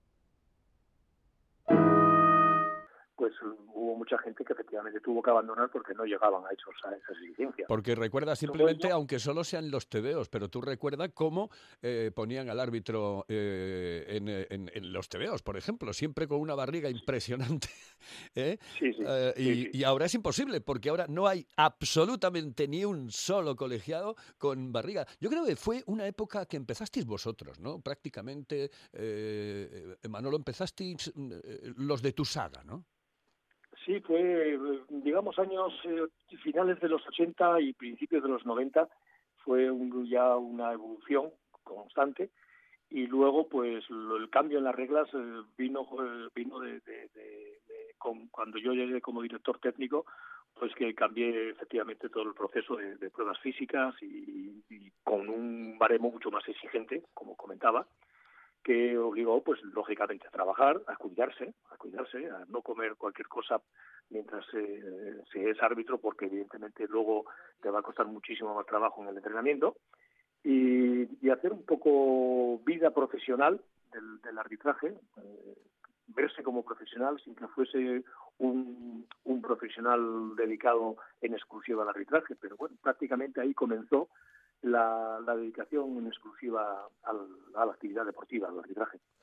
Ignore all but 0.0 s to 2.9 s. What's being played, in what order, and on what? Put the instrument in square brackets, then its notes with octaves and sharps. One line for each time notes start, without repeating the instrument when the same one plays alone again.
[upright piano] G#2 E3 E5 [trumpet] D#5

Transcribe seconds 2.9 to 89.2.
pues hubo mucha gente que efectivamente tuvo que abandonar porque no llegaban a, esos, a esas exigencias. Porque recuerda simplemente, aunque solo sean los tebeos, pero tú recuerda cómo eh, ponían al árbitro eh, en, en, los tebeos, por ejemplo, siempre con una barriga impresionante. ¿eh? Sí, sí, y, y, ahora es imposible, porque ahora no hay absolutamente ni un solo colegiado con barriga. Yo creo que fue una época que empezasteis vosotros, ¿no? Prácticamente, Manolo, empezasteis los de tu saga, ¿no? Sí, fue, digamos, años eh, finales de los 80 y principios de los 90, fue ya una evolución constante. Y luego pues el cambio en las reglas eh, vino eh, vino de, cuando yo llegué como director técnico pues que cambié efectivamente todo el proceso de, pruebas físicas y, con un baremo mucho más exigente, como comentaba, que obligó, pues lógicamente, a trabajar, a cuidarse, a cuidarse, a no comer cualquier cosa mientras se es árbitro, porque evidentemente luego te va a costar muchísimo más trabajo en el entrenamiento, y, hacer un poco vida profesional del, arbitraje, eh, verse como profesional sin que fuese un, un profesional dedicado en exclusiva al arbitraje, pero bueno, prácticamente ahí comenzó la, dedicación en exclusiva a la actividad deportiva, al arbitraje.